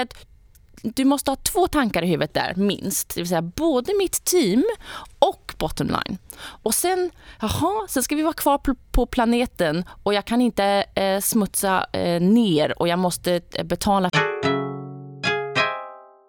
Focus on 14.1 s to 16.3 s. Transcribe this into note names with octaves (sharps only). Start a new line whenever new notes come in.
F#4 G#4 A4 D5 F#5 G5
C#3 F#3 E5
G#4 F5 G#5
G4 C5 D#5 E5 G5 G#5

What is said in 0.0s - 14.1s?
att du måste ha två tankar i huvudet där, minst. Det vill säga både mitt team och bottom line. Och sen, jaha, sen ska vi vara kvar på planeten och jag kan inte eh, smutsa eh, ner och jag måste eh, betala